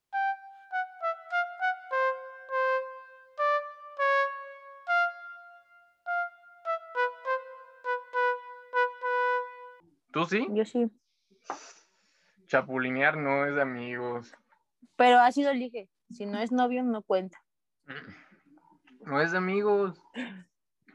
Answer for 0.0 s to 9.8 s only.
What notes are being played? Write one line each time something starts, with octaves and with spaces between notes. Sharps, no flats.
G5
F#5
E5
F5
F#5
C5
C5
D5
C#5
F5
F5
E5
B4
C5
B4
B4
B4
B4